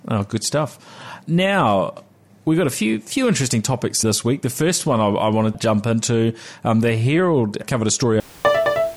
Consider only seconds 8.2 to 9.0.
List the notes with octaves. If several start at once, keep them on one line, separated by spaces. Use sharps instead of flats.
D5
E5
D5
E5